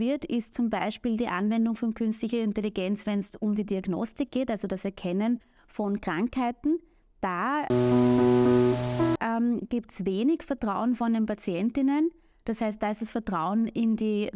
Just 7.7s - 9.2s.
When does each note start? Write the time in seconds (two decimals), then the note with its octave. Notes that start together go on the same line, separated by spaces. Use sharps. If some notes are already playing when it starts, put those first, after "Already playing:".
Already playing: B2
7.91 B3
8.18 B2
8.45 B2
8.72 B2
8.99 E4